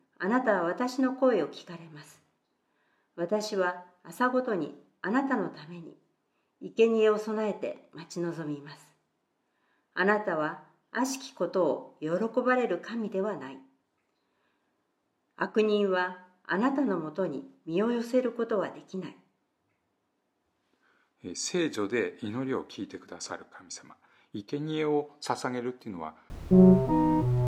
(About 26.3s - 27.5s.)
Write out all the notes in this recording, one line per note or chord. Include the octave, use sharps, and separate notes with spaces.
C3 F#3
E3 B3 D#4
B2